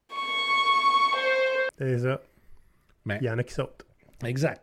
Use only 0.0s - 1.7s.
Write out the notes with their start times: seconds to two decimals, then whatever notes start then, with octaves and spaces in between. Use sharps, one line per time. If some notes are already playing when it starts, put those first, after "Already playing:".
0.13 C#6
1.16 C5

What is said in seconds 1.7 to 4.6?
C'est ça. Mais- Il y en a qui sautent. Exact.